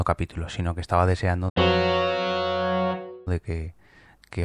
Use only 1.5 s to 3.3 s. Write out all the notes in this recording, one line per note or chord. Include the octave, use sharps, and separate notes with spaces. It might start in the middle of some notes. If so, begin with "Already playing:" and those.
F2 F#3 F#4 B4 C#5 F5